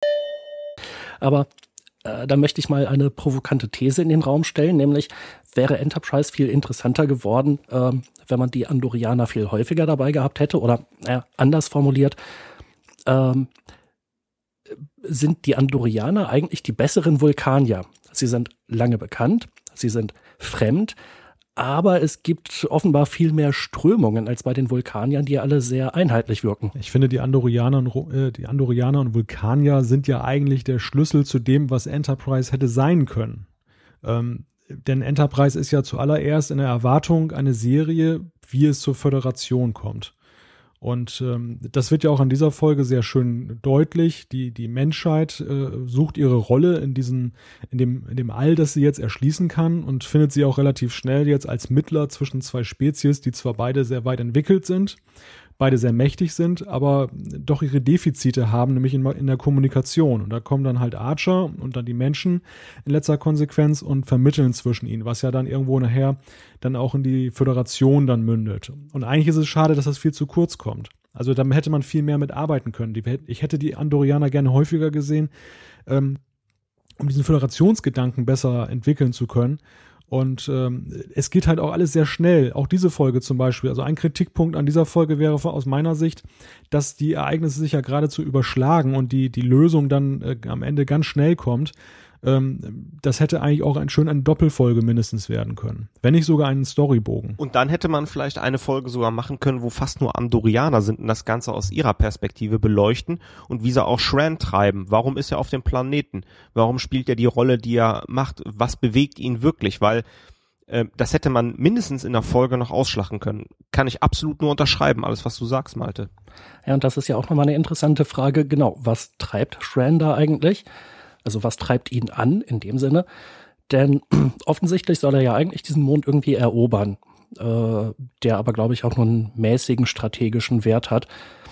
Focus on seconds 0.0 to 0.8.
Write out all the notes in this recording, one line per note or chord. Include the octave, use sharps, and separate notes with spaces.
D5